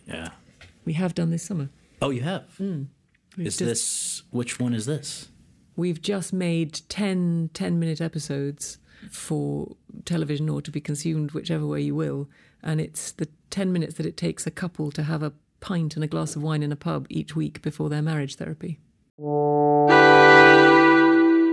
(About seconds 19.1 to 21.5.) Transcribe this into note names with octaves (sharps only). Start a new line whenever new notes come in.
D3
E4 G4 B4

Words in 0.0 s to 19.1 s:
Yeah, we have done this summer. Oh, you have. Mm. Is just, this which one is this? We've just made 10 10 minute episodes for television or to be consumed whichever way you will, and it's the 10 minutes that it takes a couple to have a pint and a glass of wine in a pub each week before their marriage therapy.